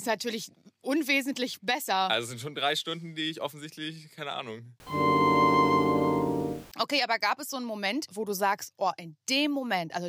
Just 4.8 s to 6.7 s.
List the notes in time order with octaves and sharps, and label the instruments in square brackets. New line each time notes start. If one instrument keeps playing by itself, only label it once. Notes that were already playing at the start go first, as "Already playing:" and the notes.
[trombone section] F#2 D3 G3 A#3 D#4 [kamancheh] C6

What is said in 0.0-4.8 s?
ist natürlich unwesentlich besser. Also es sind schon drei Stunden, die ich offensichtlich, keine Ahnung.